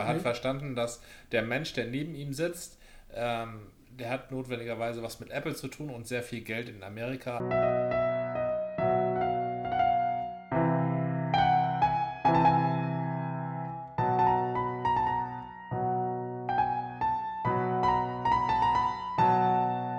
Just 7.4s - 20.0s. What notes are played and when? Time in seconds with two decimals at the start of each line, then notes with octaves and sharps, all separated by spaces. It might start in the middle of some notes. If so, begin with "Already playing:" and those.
Already playing: B2 F#3
7.51 E5
7.63 D#5
7.91 E5
8.35 D#5
8.78 B2 F#3 E5
9.16 F#5
9.21 F5
9.65 F5
9.72 F#5
9.79 F5
10.52 C3 E3
11.34 G5
11.38 F#5
11.82 G#5
12.25 C3 E3 G#5
12.35 A5
12.45 G#5
13.98 B2 F#3 A5
14.19 A5
14.27 A#5
14.55 B5
14.85 A#5
14.96 A5
15.07 A#5
15.71 B2 F#3
16.49 G5
16.58 G#5
17.01 A5
17.45 B2 F#3 B5
17.83 B5
17.88 A#5
18.25 A#5
18.32 B5
18.49 A5
18.62 A#5
18.75 B5
19.18 B2 F#3 A5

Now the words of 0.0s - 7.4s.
er hat nee. verstanden, dass der Mensch, der neben ihm sitzt, ähm, der hat notwendigerweise was mit Apple zu tun und sehr viel Geld in Amerika,